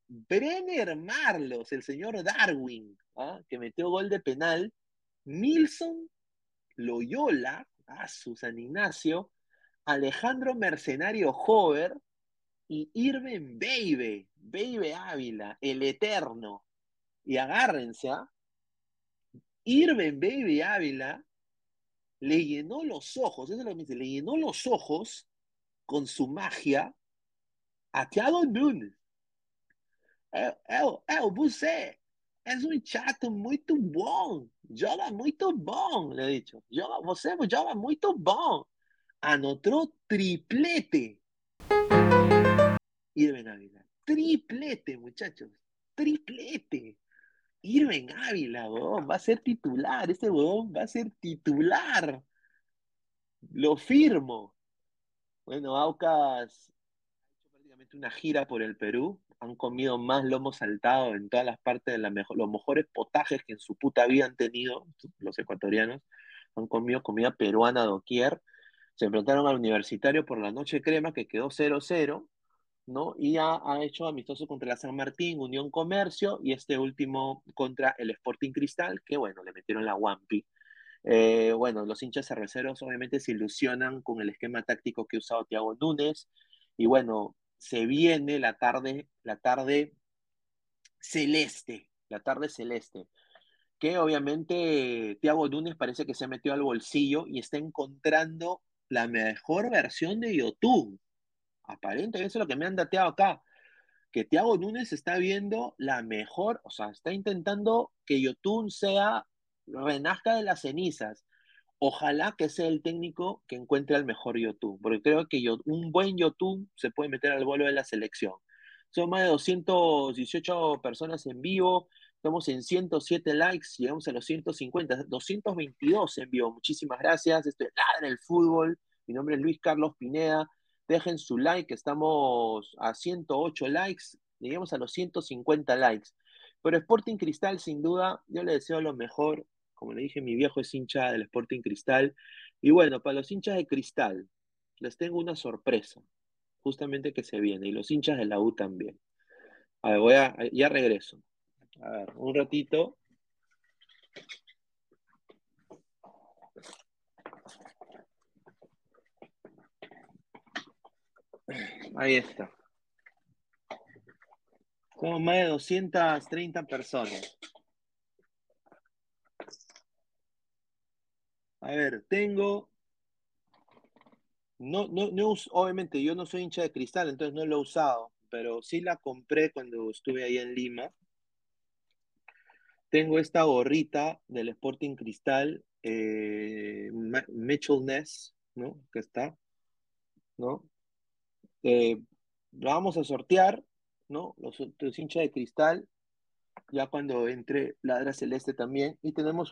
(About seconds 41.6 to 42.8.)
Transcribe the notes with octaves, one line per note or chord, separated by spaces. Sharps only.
G#4
G#2 F3 G#4
B4
G#4
C5
D5